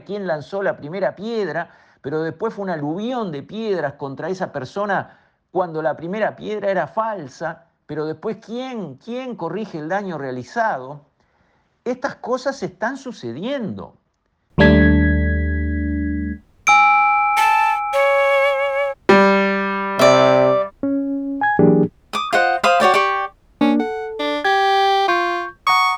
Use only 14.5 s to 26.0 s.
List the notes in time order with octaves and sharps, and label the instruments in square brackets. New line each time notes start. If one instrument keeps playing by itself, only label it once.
[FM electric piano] D#2 G3 A3 D4 G#6 B6
[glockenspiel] G#5 E6 D7
[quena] A5
C#5
[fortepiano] G3
[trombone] C3 [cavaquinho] D5 E5
[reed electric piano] C#4
G#5 G#6
E3 F#3 A#3 D4 G4 G#4
[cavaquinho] D6 D#6
F4 C5 D#5 F#5
C5 F5 B5 D#6
F#4 C#5 D5 G5
G4 D5 C#6
[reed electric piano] A#3 D4 [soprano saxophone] C#4
[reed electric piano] A4 [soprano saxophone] F#5
[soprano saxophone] D4
[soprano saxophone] G4 [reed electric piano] G#6
[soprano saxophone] F4 [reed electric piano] C#6 G6
[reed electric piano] F#5 A#5 D#6 [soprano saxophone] C#6